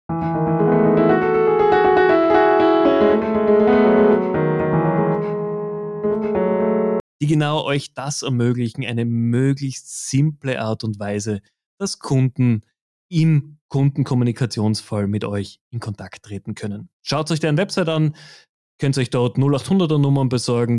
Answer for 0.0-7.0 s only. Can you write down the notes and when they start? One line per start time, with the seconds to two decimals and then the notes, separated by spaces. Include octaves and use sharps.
0.09 E3
0.22 E3
0.34 D#3
0.47 E3
0.59 G#3
0.67 B3
0.72 A3
0.85 D#4
0.97 E4
1.09 F#4
1.22 A4
1.34 A4
1.47 G#4
1.59 G#4
1.72 F#4
1.85 F#4
1.97 F#4
2.09 E4
2.30 G#4
2.34 F#4
2.60 E4
2.85 C#4
3.01 G#3
3.10 A3
3.22 A3
3.34 G#3
3.47 G#3
3.60 G#3
3.67 B3
3.73 A3
3.85 F#3
3.97 G#3
4.10 F#3
4.34 D#3
4.60 D#3
4.73 E3
4.85 F#3
4.97 G#3
6.04 G#3
6.10 A3
6.22 G#3
6.35 F#3
6.48 G#3
6.60 A3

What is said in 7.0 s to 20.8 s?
die genau euch das ermöglichen, eine möglichst simple Art und Weise, dass Kunden im Kundenkommunikationsfall mit euch in Kontakt treten können. Schaut euch deren Website an, könnt euch dort 0800er Nummern besorgen,